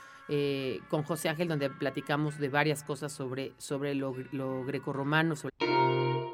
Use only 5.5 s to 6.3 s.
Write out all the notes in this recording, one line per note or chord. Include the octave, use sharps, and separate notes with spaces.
C3 D#4 F4 A#4 C#7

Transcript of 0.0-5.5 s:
eh, con José Ángel, donde platicamos de varias cosas sobre, sobre lo, lo grecorromano, sobre